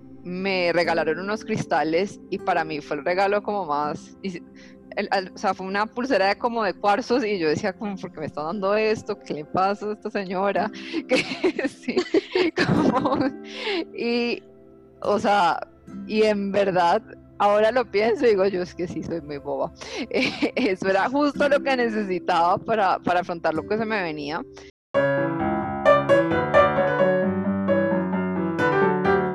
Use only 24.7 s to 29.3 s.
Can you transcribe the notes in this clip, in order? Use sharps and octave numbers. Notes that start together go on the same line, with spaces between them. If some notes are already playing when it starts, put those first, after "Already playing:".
C#3 C#5
E3
C#2
C#2
C#3 D5
E3 C#5
D2 B4
D2 D5
D3 C#5
B4
F#3 C#5
G2
G2
E3 C#5
F#2
F#2
E3
D3 B4
G4
F#3 A4
D2 G4